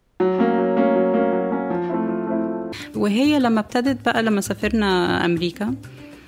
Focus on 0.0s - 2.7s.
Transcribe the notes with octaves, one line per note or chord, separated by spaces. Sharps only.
F#3
A#3 C#4
F#3
A#3 C#4
F#3
A#3 C#4
F#3
A#3 C#4
F3
A3 C4 E4
F3
A3 C4 E4
F3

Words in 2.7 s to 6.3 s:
وهي لما ابتدت بقى لما سافرنا أمريكا